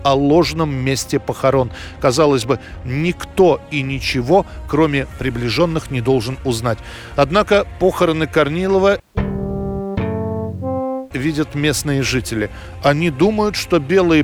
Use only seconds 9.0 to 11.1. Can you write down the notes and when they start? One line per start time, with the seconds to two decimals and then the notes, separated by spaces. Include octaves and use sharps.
9.17 D#1 C2 D3 G3
9.97 F#2 A2 C#3 A3
10.63 C4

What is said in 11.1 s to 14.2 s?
видят местные жители. Они думают, что белые